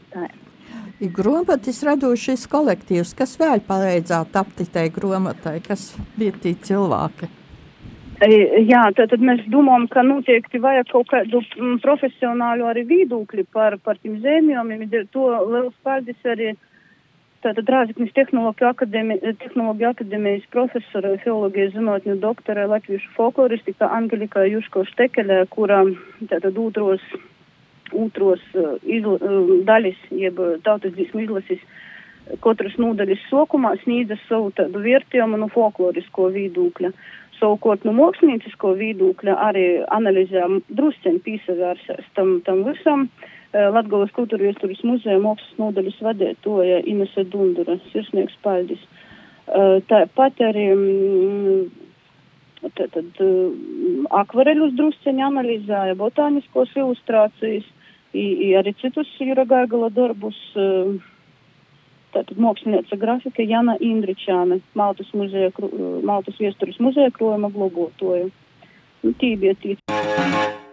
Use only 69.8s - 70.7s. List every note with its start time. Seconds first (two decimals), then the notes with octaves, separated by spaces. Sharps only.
69.88 G#2
70.03 G#2
70.17 F2
70.32 G#2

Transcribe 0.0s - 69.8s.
tā ir. Ir grāmatas radošais kolektīvs, kas vēl palīdzēja tapt tai grāmatai, kas bija tie cilvēki. Jā, tad mēs domājam, ka noteikti vajag kaut kādu mm, profesionālu arī viedokli par, par tiem zēmjumiem. To liels paldies arī tātad Rāziknis tehnoloģija akadēmijas, tehnoloģija akadēmijas profesora, filologijas zinātņu doktora latviešu folkloristika Angelika Juško Štekelē, kura tātad otros, otros uh, izla, uh, daļas, jeb tautas dzīsmu izlasis katras nodaļas sokumā sniedza savu tādu vērtījumu no folklorisko viedokļa. Savukārt no māksliniecisko viedokļa arī analizējām drusceņi pīsavērsies tam, tam visam. Latgales kultūra iesturis muzeja mākslas nodaļas vadētoja Inese Dundura, sirsnieks paldies. Tāpat arī tad, akvareļus drusceņi analizēja, botāniskos ilustrācijas, i, i arī citus Jura Gaigala darbus. Tātad mākslinieca grafika Jana Indričāne, Maltas, muzeja, Maltas viesturis muzeja krojuma globotoja. Nu, tī bija tie